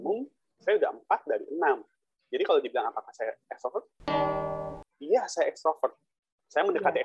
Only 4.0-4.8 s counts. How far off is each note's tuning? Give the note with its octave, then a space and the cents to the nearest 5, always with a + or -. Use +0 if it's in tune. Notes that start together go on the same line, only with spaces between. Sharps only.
D#3 -5 G3 +0 D4 -40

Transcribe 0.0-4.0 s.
umum saya udah empat dari enam. Jadi kalau dibilang apakah saya extrovert?